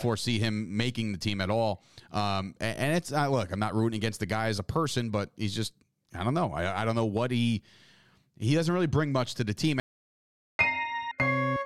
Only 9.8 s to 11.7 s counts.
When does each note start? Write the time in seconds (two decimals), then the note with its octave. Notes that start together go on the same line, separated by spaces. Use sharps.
10.59 A#5 C7 D#7
11.20 C3 C#5 C7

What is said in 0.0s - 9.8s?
foresee him making the team at all. Um, and, and it's, uh, look, I'm not rooting against the guy as a person, but he's just, I don't know. I, I don't know what he, he doesn't really bring much to the team.